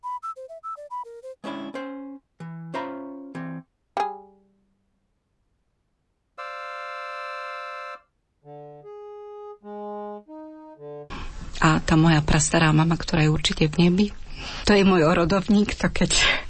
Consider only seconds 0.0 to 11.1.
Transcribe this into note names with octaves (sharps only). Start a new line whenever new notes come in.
B5
E6
C5
E5
E6
D5
B5
A#4
C5
G#3 C#4 D4 E4 D5
C#4 C5
E3
C#4 F4 C5 E5 A#5 B5
E3 C4
G3 G#4
C5 D5 F5 E6
D3
G#4
G#3
D#4
D3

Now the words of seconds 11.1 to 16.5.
a tá moja prastará mama, ktorá je určite v nebi, to je môj orodovník, to keď